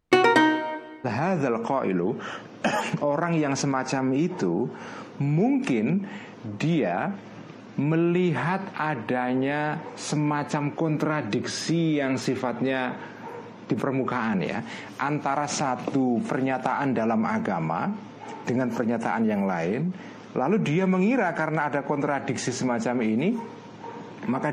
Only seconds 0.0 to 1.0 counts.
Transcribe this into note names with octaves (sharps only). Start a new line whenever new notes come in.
F#4
A#4
D#4